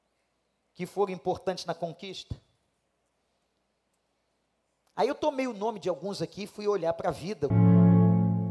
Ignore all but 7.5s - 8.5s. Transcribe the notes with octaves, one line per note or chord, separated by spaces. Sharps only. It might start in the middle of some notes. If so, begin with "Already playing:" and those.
Already playing: A2 F3 A3 C#4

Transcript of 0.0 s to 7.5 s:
que foram importantes na conquista. Aí eu tomei o nome de alguns aqui e fui olhar para a vida, o